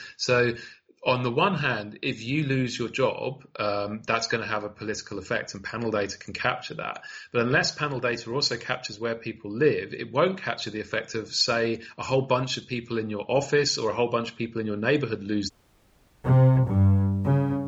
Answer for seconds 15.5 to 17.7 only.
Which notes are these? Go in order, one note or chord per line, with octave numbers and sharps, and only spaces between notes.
C3
G2
C#3